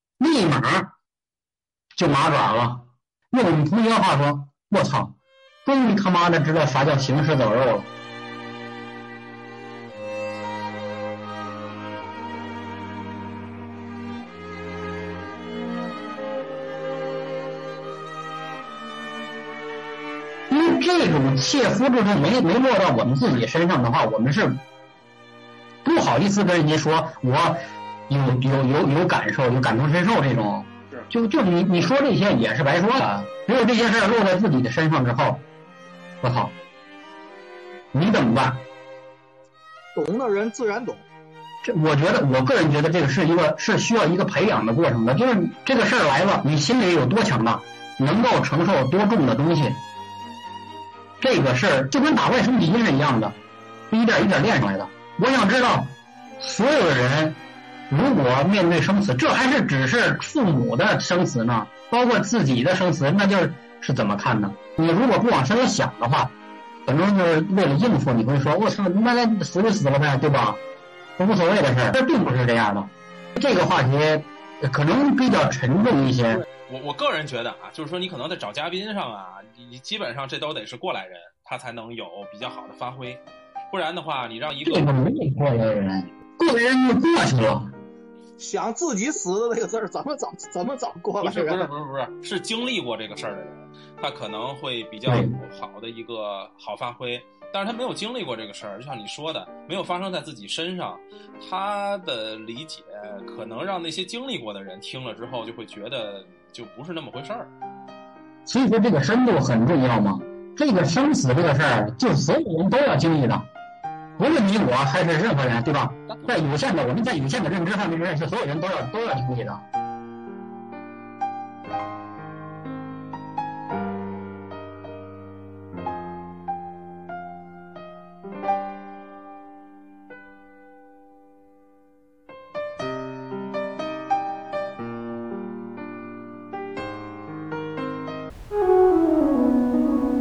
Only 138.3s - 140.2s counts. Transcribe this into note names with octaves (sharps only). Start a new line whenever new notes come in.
G#4
F#4
E4
D#4
C#4
B3
D#4
C#4
B3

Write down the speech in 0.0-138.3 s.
立马就麻爪了。用我们同学的话说，我操，终于他妈的知道啥叫行尸走肉了。因为这种切肤之痛没没落到我们自己身上的话，我们是不好意思跟人家说，我有有有有感受，有感同身受这种。就就你你说这些也是白说的，只有这些事儿落在自己的身上之后，我操，你怎么办？懂的人自然懂。这我觉得，我个人觉得这个是一个是需要一个培养的过程的，就是这个事儿来了，你心里有多强大，能够承受多重的东西。这个事儿就跟打怪升级是一样的，一点一点练上来的。我想知道，所有的人如果面对生死，这还是只是父母的生死呢，包括自己的生死，那就是是怎么看呢？你如果不往深了想的话，可能就是为了应付，你会说：“我操，那那死就死了呗，对吧？无所谓的事儿。”这并不是这样的。这个话题可能比较沉重一些。我我个人觉得啊，就是说你可能在找嘉宾上啊，你你基本上这都得是过来人，他才能有比较好的发挥，不然的话，你让一个没有过来人，过来人就过去了。想自己死的那个字儿，怎么找怎么怎么过来不是不是？不是不是是经历过这个事儿的人，他可能会比较有好的一个好发挥。但是他没有经历过这个事儿，就像你说的，没有发生在自己身上，他的理解可能让那些经历过的人听了之后就会觉得就不是那么回事儿。所以说这个深度很重要嘛。这个生死这个事儿，就所有人都要经历的，无论你我还是任何人，对吧？在有限的我们在有限的认知范围之内，是所有人都要都要理解的。